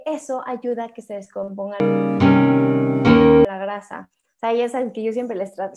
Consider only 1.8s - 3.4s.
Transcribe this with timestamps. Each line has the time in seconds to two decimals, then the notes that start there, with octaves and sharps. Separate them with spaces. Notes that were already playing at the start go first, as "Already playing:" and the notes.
Already playing: C#3 G3 A#3 D#4
2.20 C3 D#3 G3 C#4
3.05 D#2 D#3 A#3 C#4